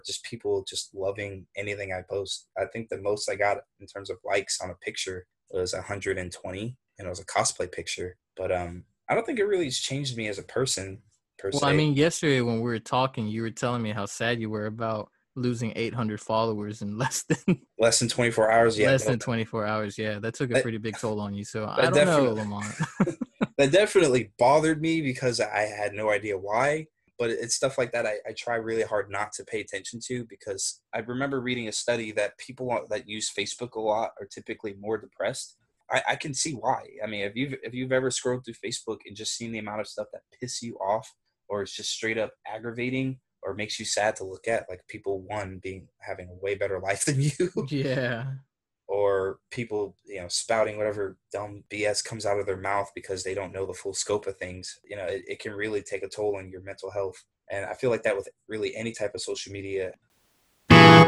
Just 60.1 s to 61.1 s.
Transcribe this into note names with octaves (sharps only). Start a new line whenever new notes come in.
G2 A#2 E3 G#4 C#6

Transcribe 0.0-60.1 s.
Just people just loving anything I post. I think the most I got in terms of likes on a picture was 120, and it was a cosplay picture. But um, I don't think it really has changed me as a person. Per well, se. I mean, yesterday when we were talking, you were telling me how sad you were about losing 800 followers in less than less than 24 hours. Yeah, less than 24 hours. Yeah, that took a pretty big toll on you. So I don't know, Lamont. that definitely bothered me because I had no idea why. But it's stuff like that I, I try really hard not to pay attention to because I remember reading a study that people that use Facebook a lot are typically more depressed. I, I can see why. I mean, if you've if you've ever scrolled through Facebook and just seen the amount of stuff that piss you off or it's just straight up aggravating or makes you sad to look at, like people one being having a way better life than you. Yeah or people you know spouting whatever dumb bs comes out of their mouth because they don't know the full scope of things you know it, it, can really take a toll on your mental health and i feel like that with really any type of social media